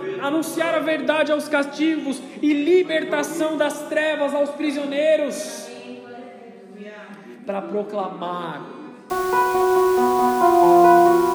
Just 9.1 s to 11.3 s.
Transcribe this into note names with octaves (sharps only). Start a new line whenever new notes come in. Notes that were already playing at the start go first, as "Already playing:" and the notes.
F#4
B4
F#4
F#4
B3
B3
F4
F3
B4
F#4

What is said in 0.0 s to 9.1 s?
anunciar a verdade aos cativos e libertação das trevas aos prisioneiros, para proclamar